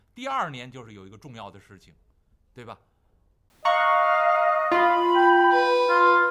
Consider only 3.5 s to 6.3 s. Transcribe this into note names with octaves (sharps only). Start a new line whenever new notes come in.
D#5 F5 A#5 C#6 F#6
F4 B5
G5
B4
F4 C6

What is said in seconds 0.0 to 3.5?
第二年就是有一个重要的事情，对吧？